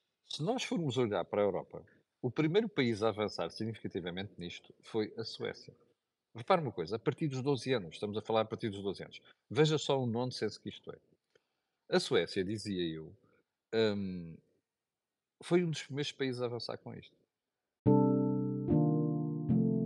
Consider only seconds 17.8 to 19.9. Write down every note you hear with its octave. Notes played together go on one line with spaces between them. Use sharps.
C3 G3 D4 A4
D#3 A#3 D4 F4
C3 F3 A3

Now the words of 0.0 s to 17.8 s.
se nós formos olhar para a Europa, o primeiro país a avançar significativamente nisto foi a Suécia. Repare uma coisa, a partir dos 12 anos, estamos a falar a partir dos 12 anos. Veja só o nonsense que isto é. A Suécia, dizia eu, um, foi um dos primeiros países a avançar com isto.